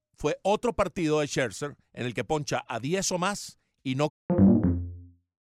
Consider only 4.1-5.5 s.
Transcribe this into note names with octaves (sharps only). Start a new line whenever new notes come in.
F3
G2
A#2
G#2
F2